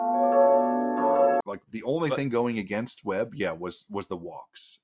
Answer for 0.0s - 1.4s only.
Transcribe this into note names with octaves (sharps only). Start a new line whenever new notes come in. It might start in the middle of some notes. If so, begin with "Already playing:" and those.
Already playing: B2 A3 F4
C#5
D5
A4 C#5
B2 A3 D4
F#2 F3 B3 D4 A4 C#5
A4 C#5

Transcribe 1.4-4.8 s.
Like the only but, thing going against Webb, yeah, was was the walks.